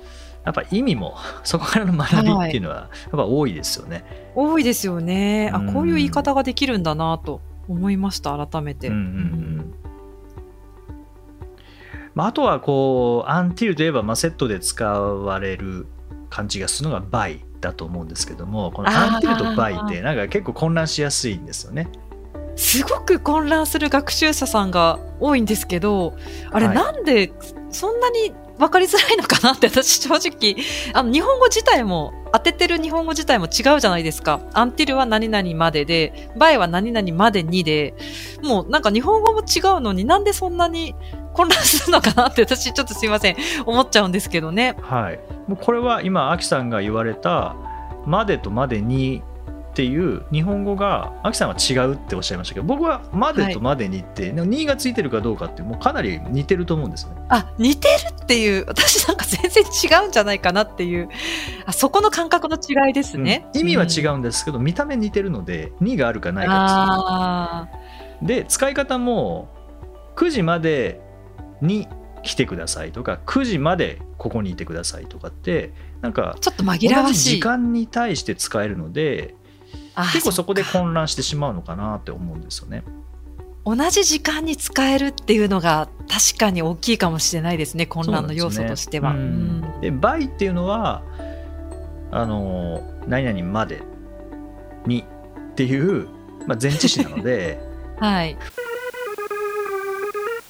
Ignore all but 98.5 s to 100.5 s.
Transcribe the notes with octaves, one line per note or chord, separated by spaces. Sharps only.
B4
A#4
B4
B4
G#4
G#4
G#4
G4
G#4
G#4
A#4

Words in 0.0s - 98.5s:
やっぱ意味も そこからの学びっていうのはやっぱ多いですよね。多いですよね。あ、うんこういう言い方ができるんだなと思いました、改めて。うんうんうん まあ、あとはこう until といえばまあセットで使われる 感じがするのが by だと思うんですけどもこのあー until と by ってなんか結構混乱しやすいんですよね。すごく混乱する学習者さんが多いんですけど、あれはいなんでそんなに分かりづらいのかなって私正直、あの日本語自体も当ててる日本語自体も違うじゃないですか。アンティルは何々までで、バイは何々までにで、もうなんか日本語も違うのになんでそんなに混乱するのかなって私ちょっとすいません、思っちゃうんですけどね。はい、もうこれは今アキさんが言われた「まで」と「までに」っていう日本語がアキさんは違うっておっしゃいましたけど僕は「まで」と「までに」って「に」がついてるかどうかってもうかなり似てると思うんですね。あ、似てるっていう、私なんか全然違うんじゃないかなっていう、あそこの感覚の違いですね。うん意味は違ううんですけど、見た目似てるので「に」があるかないかあですで使い方も 9時まで に 来てくださいとか9時までここにいてくださいとかってなんかーちょっと紛らわしい。時間に対して使えるので結構そこで混乱してしまうのかなって思うんですよね。同じ時間に使えるっていうのが確かに大きいかもしれないですね、混乱の要素としては。ですねうんっていうのは、あの、何々までにっていう、まあ、前置詞なので、う んはい。